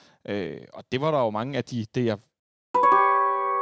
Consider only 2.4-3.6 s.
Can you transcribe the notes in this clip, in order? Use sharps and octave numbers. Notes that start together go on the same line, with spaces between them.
B4
C#5
G4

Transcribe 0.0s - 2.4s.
Øh, og det var der jo mange af de, det jeg